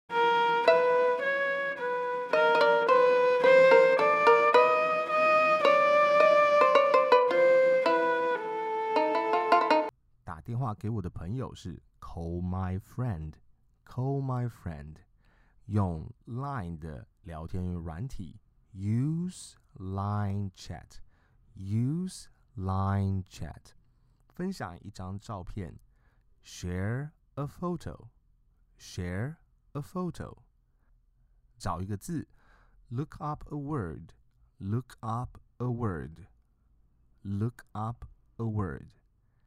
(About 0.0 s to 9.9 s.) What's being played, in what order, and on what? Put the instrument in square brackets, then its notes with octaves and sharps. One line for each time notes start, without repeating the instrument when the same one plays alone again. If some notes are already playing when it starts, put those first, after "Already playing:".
[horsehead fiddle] A#4
[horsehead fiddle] B4 [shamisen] E5
[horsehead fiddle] C#5
B4
[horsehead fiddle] A#4 [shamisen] D#5
[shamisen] D#5
D5
[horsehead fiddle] B4 [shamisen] C5
[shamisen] B4 [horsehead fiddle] C5
[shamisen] A#4
[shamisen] A4 [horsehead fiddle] D5
[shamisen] A#4
[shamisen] B4 [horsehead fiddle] D#5
[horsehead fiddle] D#5
[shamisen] C#5 [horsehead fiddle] D5
[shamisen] D#5
C5
C#5
C5
B4
[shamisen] F4 [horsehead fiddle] C5
[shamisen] E4 [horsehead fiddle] B4
[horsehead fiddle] A4
[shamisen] D#4
E4
F4
F4
E4
D#4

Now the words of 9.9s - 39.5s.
打电话给我的朋友是 call my friend call my friend 用 Line 的聊天软体 use Line chat，use Line chat，分享一张照片，share a photo，share a photo，找一个字，look up a word，look up a word，look up a word，